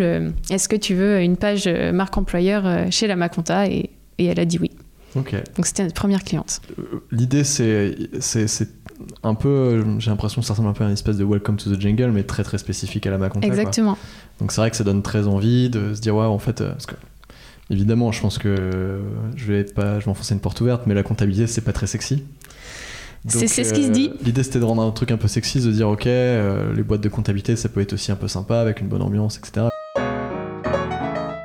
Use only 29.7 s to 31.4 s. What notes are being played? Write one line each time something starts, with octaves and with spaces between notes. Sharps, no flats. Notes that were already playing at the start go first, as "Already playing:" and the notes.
Already playing: D#5
C#2 B2 G#3 B3 C#5
G#2 D#3 F#3
E2 B2 F#3 A3 D#5
C#5
F#5
C#2 C#3 E3 A3 E5
D#5
E5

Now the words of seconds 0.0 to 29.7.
Euh, Est-ce que tu veux une page euh, marque employeur euh, chez la Maconta? Et, et elle a dit oui. Donc c'était notre première cliente. Euh, L'idée, c'est un peu, euh, j'ai l'impression que ça ressemble un peu à une espèce de Welcome to the Jungle, mais très très spécifique à la Maconta. quoi. Exactement. Donc c'est vrai que ça donne très envie de se dire, ouais, en fait, euh, parce que, évidemment, je pense que euh, je vais pas, je vais enfoncer une porte ouverte, mais la comptabilité, c'est pas très sexy. C'est- ce qui se euh, dit. L'idée, c'était de rendre un truc un peu sexy, de dire, ok, euh, les boîtes de comptabilité, ça peut être aussi un peu sympa, avec une bonne ambiance, etc.